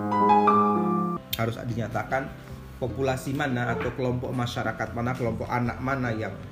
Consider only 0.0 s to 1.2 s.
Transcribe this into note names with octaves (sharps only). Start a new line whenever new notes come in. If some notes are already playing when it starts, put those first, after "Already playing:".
Already playing: G#2
B5
G#3
G#5
G#2 D6
F3